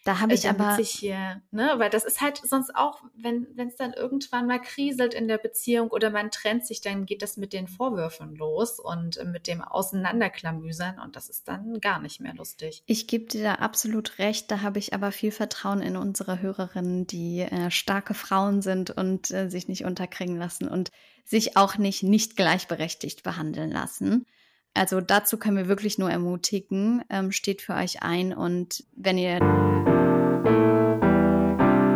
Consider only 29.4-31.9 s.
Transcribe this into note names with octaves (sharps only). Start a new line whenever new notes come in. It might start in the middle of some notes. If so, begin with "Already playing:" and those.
Already playing: G2 D3 F3 A#3
C3 F3 A#3 D4
A#2 A3 E4
E2 E3 G3
C3 G3 D4 F4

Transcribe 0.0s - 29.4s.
Da habe ich äh, aber sich hier, ne, weil das ist halt sonst auch, wenn wenn es dann irgendwann mal kriselt in der Beziehung oder man trennt sich, dann geht das mit den Vorwürfen los und mit dem Auseinanderklamüsern und das ist dann gar nicht mehr lustig. Ich gebe dir da absolut recht, da habe ich aber viel Vertrauen in unsere Hörerinnen, die äh, starke Frauen sind und äh, sich nicht unterkriegen lassen und sich auch nicht nicht gleichberechtigt behandeln lassen. Also dazu können wir wirklich nur ermutigen, ähm, steht für euch ein und wenn ihr